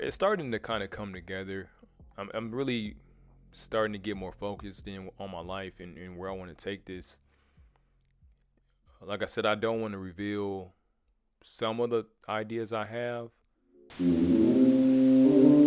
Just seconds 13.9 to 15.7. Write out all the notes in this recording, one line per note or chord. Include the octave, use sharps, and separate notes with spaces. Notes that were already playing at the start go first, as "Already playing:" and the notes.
F2
E2
F2
A2
B2
C3
D3
C3
D3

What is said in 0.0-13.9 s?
it's starting to kind of come together. I'm, I'm really starting to get more focused in on my life and, and where I want to take this. Like I said, I don't want to reveal some of the ideas I have